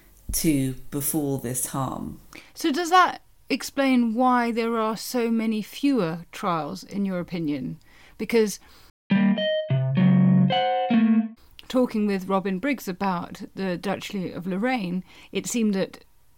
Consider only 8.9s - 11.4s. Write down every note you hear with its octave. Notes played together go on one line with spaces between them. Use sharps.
G3 A#3
D#5
C3
C#2 F#3
C5 F#5
A3 A#3